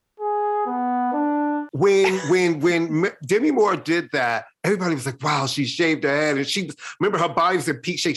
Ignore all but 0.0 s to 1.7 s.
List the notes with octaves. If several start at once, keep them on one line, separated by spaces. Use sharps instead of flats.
G#4
B3
D4